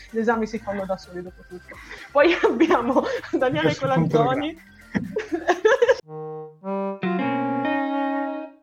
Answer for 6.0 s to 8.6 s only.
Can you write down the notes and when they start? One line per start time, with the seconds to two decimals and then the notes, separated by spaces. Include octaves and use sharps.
6.05 D#3
6.64 G3
7.03 F#3 F4
7.19 B2 A#3 C4 C#4
7.65 D#4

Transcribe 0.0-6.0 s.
Gli esami si fanno da soli dopo tutto. Poi abbiamo Daniele Colantoni.